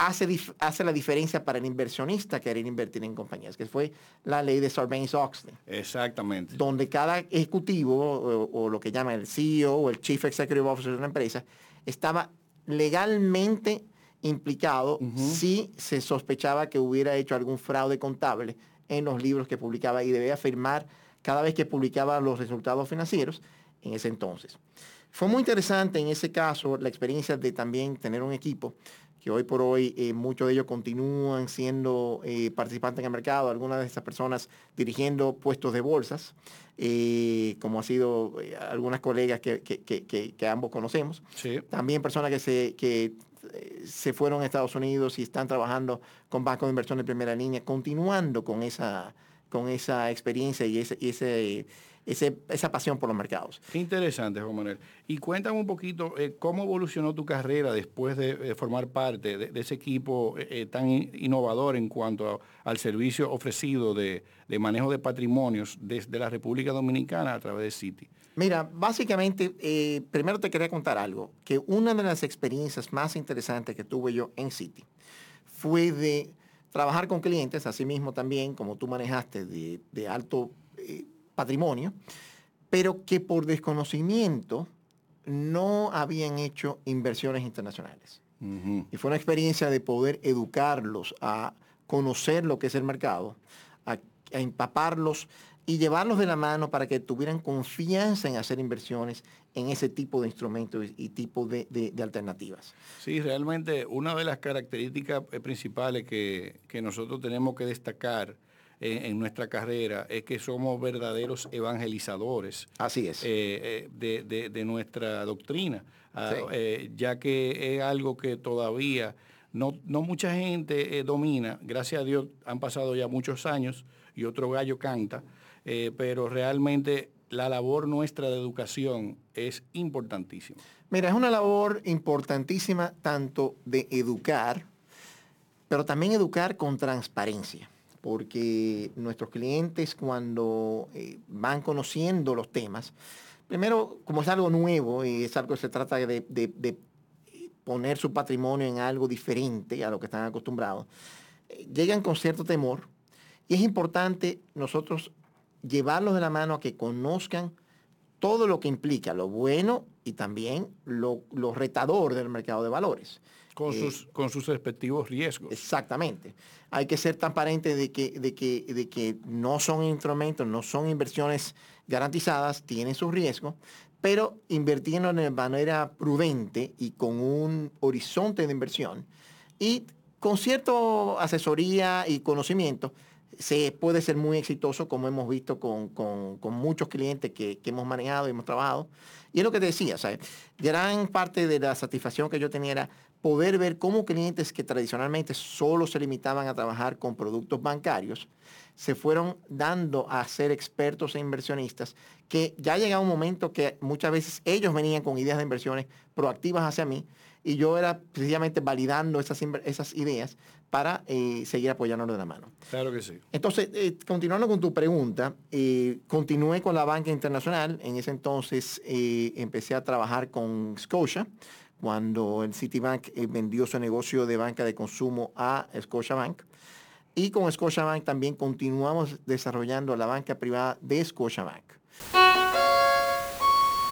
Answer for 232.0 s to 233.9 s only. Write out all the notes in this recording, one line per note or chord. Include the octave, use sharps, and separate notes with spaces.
F#4
C#5 F5
C#6